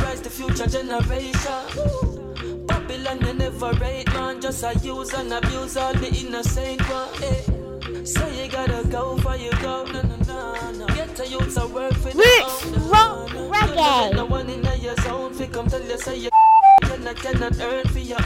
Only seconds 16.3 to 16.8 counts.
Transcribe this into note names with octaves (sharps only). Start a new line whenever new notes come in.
A5
G5